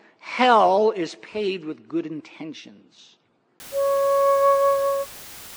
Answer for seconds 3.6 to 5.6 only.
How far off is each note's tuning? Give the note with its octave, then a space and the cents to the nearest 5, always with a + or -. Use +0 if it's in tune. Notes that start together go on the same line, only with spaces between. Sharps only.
C#5 +0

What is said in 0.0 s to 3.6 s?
Hell is paved with good intentions.